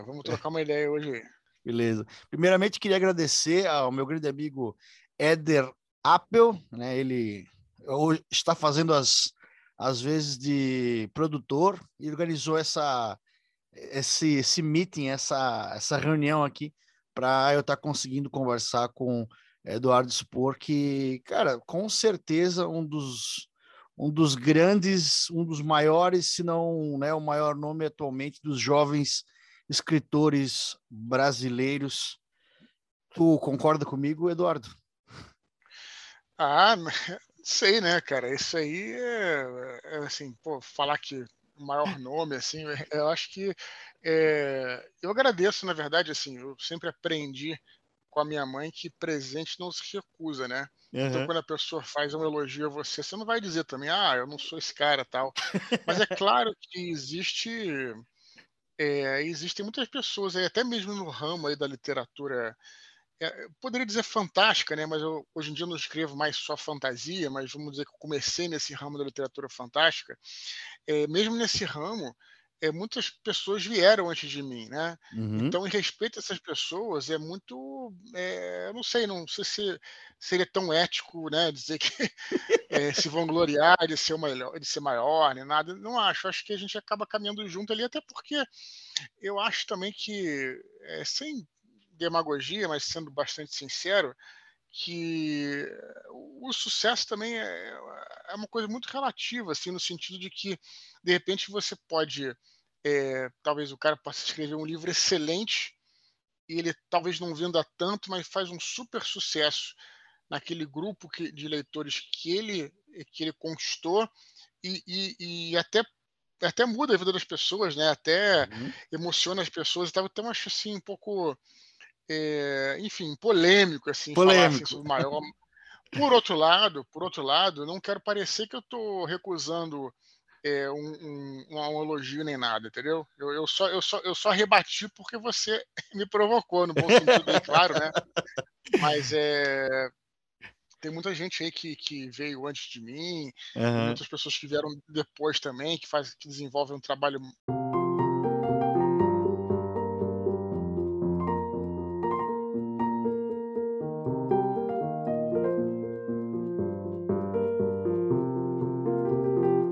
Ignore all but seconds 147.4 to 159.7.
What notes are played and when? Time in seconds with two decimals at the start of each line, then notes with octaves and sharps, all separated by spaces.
147.48 C3 F5
147.73 F3 C6
147.99 C3 A#5
148.23 A#3 G5
148.43 F5
148.49 C3
148.61 G5
148.75 F3
148.80 A#5
148.99 G2 A#5
149.25 G3
149.50 G2
149.75 A#3 A#5
150.01 G2
150.26 G3
150.52 F2
150.77 F3
151.02 F2
151.20 C6
151.27 A#3 A#5
151.53 F2
151.77 F3
152.03 A#3 A#5
152.11 C6
152.19 A#5
152.28 A#3
152.54 A#2
152.79 A#2 A#5
153.05 A#3
153.30 A#3
153.56 A#3
153.81 D#3
154.06 C3
154.31 G3 G5
154.56 A#3
154.69 F5
154.81 D#3
155.06 A#2 D#5
155.32 F3 A#4
155.44 C5
155.57 A#2
155.83 A#3
156.08 A#2
156.33 F3
156.59 G2
156.84 F3
157.09 G2
157.34 A#3 A#4
157.60 G2
157.85 F3
158.10 C3
158.36 F3
158.61 C3
158.85 A#3 F4
159.05 G4
159.11 C3
159.24 G4
159.36 F3
159.43 G4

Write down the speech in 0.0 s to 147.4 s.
Vamos trocar uma ideia hoje. Beleza. Primeiramente, queria agradecer ao meu grande amigo Éder Appel, né? Ele está fazendo as, às vezes de produtor e organizou essa esse, esse meeting, essa, essa reunião aqui para eu estar tá conseguindo conversar com Eduardo Spor, que, cara, com certeza um dos um dos grandes, um dos maiores, se não né, o maior nome atualmente dos jovens escritores brasileiros. Tu concorda comigo, Eduardo? Ah, sei, né, cara? Isso aí é, é assim, pô, falar que o maior nome, assim, eu acho que é, eu agradeço, na verdade, assim, eu sempre aprendi com a minha mãe que presente não se recusa, né? Uhum. Então, quando a pessoa faz um elogio a você, você não vai dizer também, ah, eu não sou esse cara tal. Mas é claro que existe. É, existem muitas pessoas aí, até mesmo no ramo aí da literatura, é, poderia dizer fantástica, né? Mas eu, hoje em dia eu não escrevo mais só fantasia, mas vamos dizer que eu comecei nesse ramo da literatura fantástica. É, mesmo nesse ramo, é, muitas pessoas vieram antes de mim, né? Uhum. Então, em respeito a essas pessoas, é muito, é, eu não sei, não sei se seria tão ético, né, dizer que é, se vangloriar de ser o melhor, de ser maior, nem nada. Não acho. Acho que a gente acaba caminhando junto ali, até porque eu acho também que, é, sem demagogia, mas sendo bastante sincero, que o sucesso também é, é uma coisa muito relativa, assim, no sentido de que de repente você pode é, talvez o cara possa escrever um livro excelente e ele talvez não venda tanto, mas faz um super sucesso naquele grupo que, de leitores que ele que ele conquistou e, e, e até até muda a vida das pessoas, né? Até uhum. emociona as pessoas. Então, acho assim um pouco, é, enfim, polêmico assim, polêmico. falar assim, maior. Por outro lado, por outro lado, não quero parecer que eu estou recusando é, um, um, um, elogio nem nada, entendeu? Eu, eu, só, eu, só, eu só rebati porque você me provocou, no bom sentido, bem claro, né? Mas é, tem muita gente aí que, que veio antes de mim, uhum. muitas pessoas que vieram depois também, que, faz, que desenvolvem um trabalho